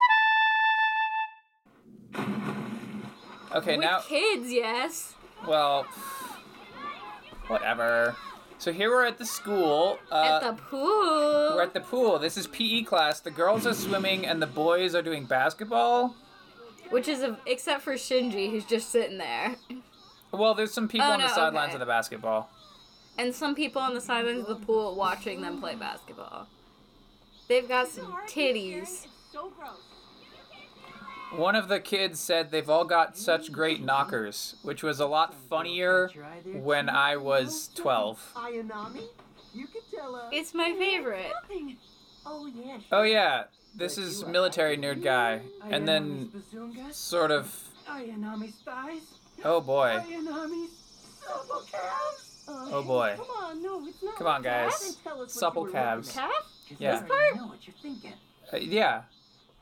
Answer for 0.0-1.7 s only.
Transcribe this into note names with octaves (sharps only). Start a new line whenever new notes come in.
B5
A5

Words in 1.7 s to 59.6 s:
Okay, With now kids, yes. well, whatever. So here we're at the school. Uh, At the pool. We're at the pool. This is PE class. The girls are swimming and the boys are doing basketball. which is a, except for Shinji, who's just sitting there, Well, there's some people Oh, on the sidelines okay. of the basketball. and some people on the sidelines of the pool watching them play basketball. They've got some titties. So gross. One of the kids said they've all got such great knockers, which was a lot funnier when I was 12. Ayanami? You could tell uh It's my favorite. Oh yeah. Oh yeah, this is military nerd guy, and then sort of. Ayanami's thighs? Oh boy. Ayanami's supple calves? Oh boy. Come on, no, it's not. Come on, guys. tell us what Supple you were calves. looking at. Calf? 'Cause Yeah. I already know what you're thinking. Uh, yeah.